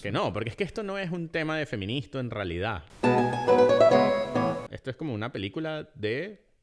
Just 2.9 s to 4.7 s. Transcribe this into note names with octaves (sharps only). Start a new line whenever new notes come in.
B2 G#3 B3 A5
G#5
G#5
G#2 F#3 B3 B4
B4
C#5
E5
C#3 E3 G#3 B3 C#5
A2 E3 B3 C#5